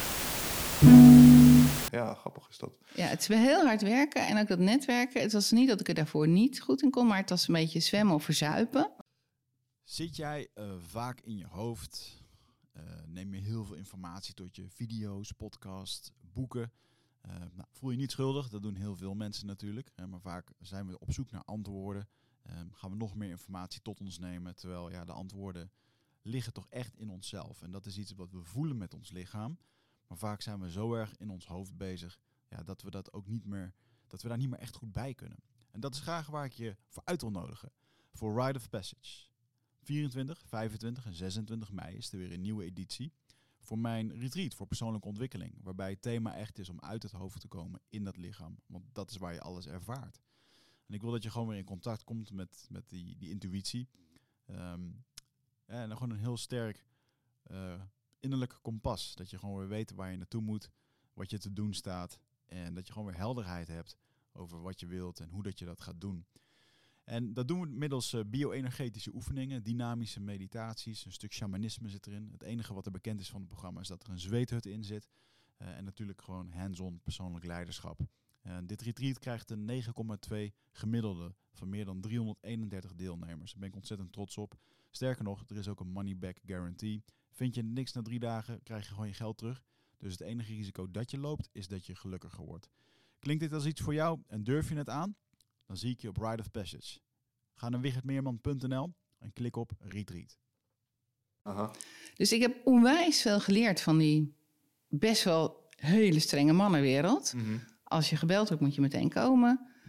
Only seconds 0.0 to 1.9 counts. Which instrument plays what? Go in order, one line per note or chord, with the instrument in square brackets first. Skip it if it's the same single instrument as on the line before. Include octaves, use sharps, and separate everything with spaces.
[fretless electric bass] D2 D3 D#3 B3